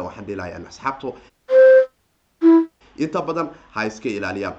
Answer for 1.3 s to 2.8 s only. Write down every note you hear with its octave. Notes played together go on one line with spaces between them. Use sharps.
C5
E4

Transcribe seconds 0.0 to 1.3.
oo waxaan dhihi lahay asxaabtu